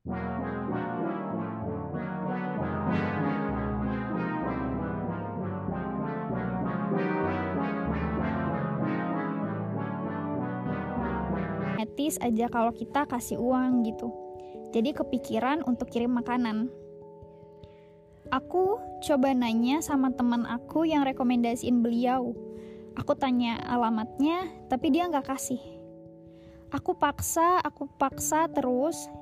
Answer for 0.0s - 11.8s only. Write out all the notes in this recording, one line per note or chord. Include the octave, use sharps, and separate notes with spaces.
E2 B2 F#3 A#3
B2 G#3 C4
A#2 F3 A#3 D4 F#4
D#3 G3 A#3 C#4 E4
A2 F3 A3 C#4
F2 D3 F#3
D#3 F#3 A#3
D3 F#3 B3
F2 C3 D#3 G#3
G2 D3 F3 G#3 B3
D#3 G#3 C#4
C#2 B2 G#3
B2 G#3 C4
C3 F3 A#3 D#4
C#2 B2 G3 C4 E4
G#2 E3 G3 B3
G#2 F3 A#3
G2 D3 F#3
C2 C3 F3 G#3 C4
D3 F3 A3
C2 B2 F#3 A#3
C#3 F3 G#3 C#4
D#3 F#3 B3 D#4 G4
F#2 D#3 F#3 B3 E4
F3 G#3 C#4
D2 C3 E3 A3
F#2 D3 F3 A3 C4
C#3 E3 G#3
A#2 F3 G#3 C4 D#4
E3 G#3 C#4 E4
A2 E3 G3
D3 F#3 A3 C#4
G2 E3 A3 D4
B2 F#3 B3
F2 C3 D#3 G3 B3
C#2 C3 D#3 F#3 A#3
G#2 E3 G3
C#3 E3 G3